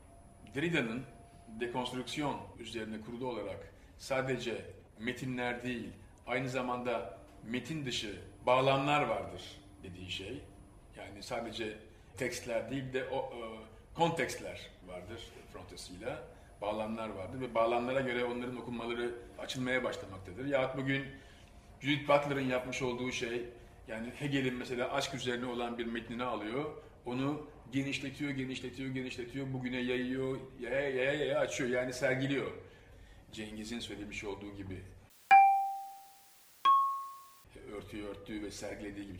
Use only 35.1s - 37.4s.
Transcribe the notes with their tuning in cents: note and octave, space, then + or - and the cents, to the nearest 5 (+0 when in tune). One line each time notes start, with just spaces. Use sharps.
G5 +5
C#6 -25